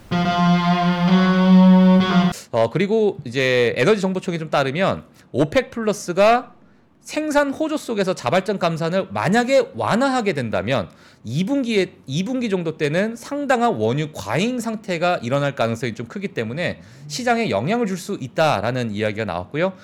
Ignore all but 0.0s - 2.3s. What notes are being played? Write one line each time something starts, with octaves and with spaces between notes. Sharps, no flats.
F3
F3
F#3
F#3
F3